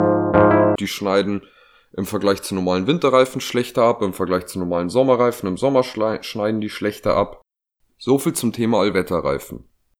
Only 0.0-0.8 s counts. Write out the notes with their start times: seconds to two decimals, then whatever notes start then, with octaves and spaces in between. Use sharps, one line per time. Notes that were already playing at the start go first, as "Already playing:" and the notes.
Already playing: G#2 F3
0.34 G#2 F3
0.51 E4